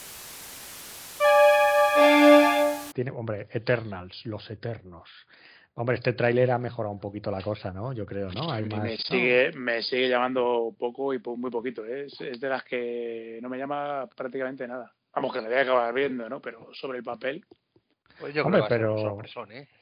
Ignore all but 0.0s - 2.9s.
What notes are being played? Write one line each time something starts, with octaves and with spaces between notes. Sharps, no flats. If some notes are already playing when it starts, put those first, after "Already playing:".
D5 G#5
D4 F5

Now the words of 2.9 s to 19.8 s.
Tiene, hombre, Eternals, los Eternos. Hombre, este tráiler ha mejorado un poquito la cosa, ¿no? Yo creo, ¿no? Hay Y más. me sigue, me sigue llamando poco y muy poquito. ¿eh? Es, es de las que no me llama prácticamente nada. Vamos, que la voy a acabar viendo, ¿no? Pero sobre el papel, Pues yo Hombre, creo que va a pero- un sorpresón, ¿eh?